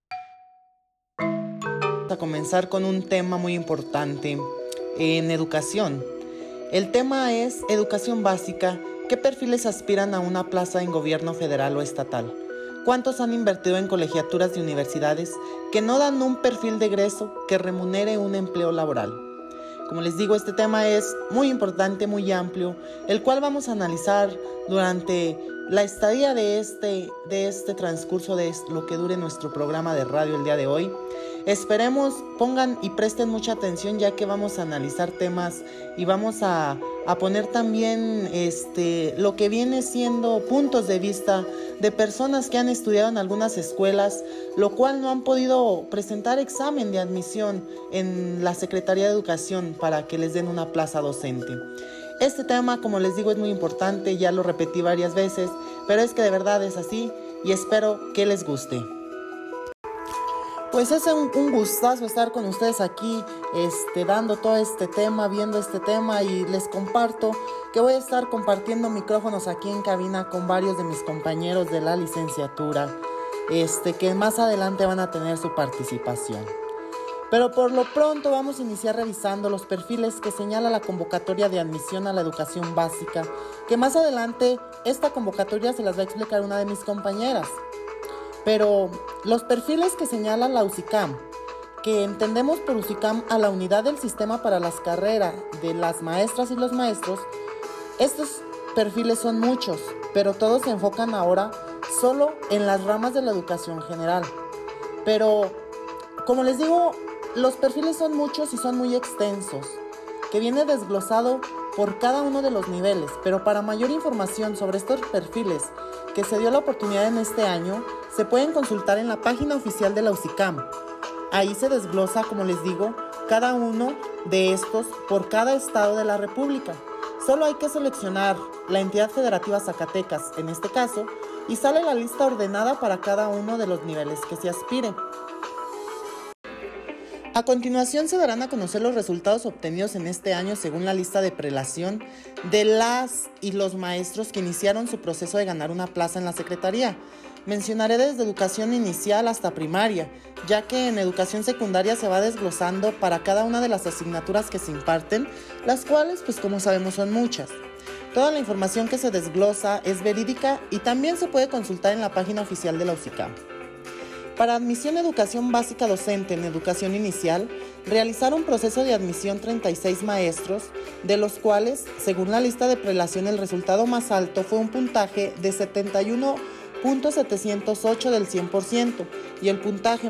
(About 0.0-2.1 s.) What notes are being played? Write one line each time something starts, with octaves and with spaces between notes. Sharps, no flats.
F#5
D#3 G#3 E4 E5
D3 G#4 C#6
G4 G#4 D5 G5 A#5 D6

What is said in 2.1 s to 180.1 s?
a comenzar con un tema muy importante en educación. El tema es educación básica. ¿Qué perfiles aspiran a una plaza en gobierno federal o estatal? ¿Cuántos han invertido en colegiaturas de universidades que no dan un perfil de egreso que remunere un empleo laboral? Como les digo, este tema es muy importante, muy amplio, el cual vamos a analizar durante la estadía de este, de este transcurso de lo que dure nuestro programa de radio el día de hoy. Esperemos pongan y presten mucha atención ya que vamos a analizar temas y vamos a, a, poner también este, lo que viene siendo puntos de vista de personas que han estudiado en algunas escuelas, lo cual no han podido presentar examen de admisión en la Secretaría de Educación para que les den una plaza docente. Este tema, como les digo, es muy importante, ya lo repetí varias veces, pero es que de verdad es así y espero que les guste. Pues es un, un, gustazo estar con ustedes aquí, este, dando todo este tema, viendo este tema y les comparto que voy a estar compartiendo micrófonos aquí en cabina con varios de mis compañeros de la licenciatura, este, que más adelante van a tener su participación. Pero por lo pronto vamos a iniciar revisando los perfiles que señala la convocatoria de admisión a la educación básica, que más adelante esta convocatoria se las va a explicar una de mis compañeras. Pero los perfiles que señala la UCICAM, que entendemos por UCICAM a la unidad del sistema para las carreras de las maestras y los maestros, estos perfiles son muchos, pero todos se enfocan ahora solo en las ramas de la educación general. Pero, como les digo, los perfiles son muchos y son muy extensos, que viene desglosado por cada uno de los niveles, pero para mayor información sobre estos perfiles que se dio la oportunidad en este año, se pueden consultar en la página oficial de la UCICAM. Ahí se desglosa, como les digo, cada uno de estos por cada estado de la República. Solo hay que seleccionar la entidad federativa Zacatecas, en este caso, y sale la lista ordenada para cada uno de los niveles que se aspire. A continuación se darán a conocer los resultados obtenidos en este año según la lista de prelación de las y los maestros que iniciaron su proceso de ganar una plaza en la Secretaría. Mencionaré desde educación inicial hasta primaria, ya que en educación secundaria se va desglosando para cada una de las asignaturas que se imparten, las cuales pues como sabemos son muchas. Toda la información que se desglosa es verídica y también se puede consultar en la página oficial de la UCICAM. Para admisión a educación básica docente en educación inicial, realizaron un proceso de admisión 36 maestros, de los cuales, según la lista de prelación, el resultado más alto fue un puntaje de 71.708 del 100% y el puntaje